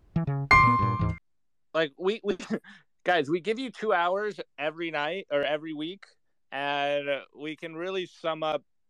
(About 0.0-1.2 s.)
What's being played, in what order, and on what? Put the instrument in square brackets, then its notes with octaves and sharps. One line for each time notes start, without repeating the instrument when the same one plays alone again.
[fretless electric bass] E3
C#3
[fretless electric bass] D1 A1 D2 [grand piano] C6 D6 C7
[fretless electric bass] A#2 B3
G2 A#2
D2 G#2 E3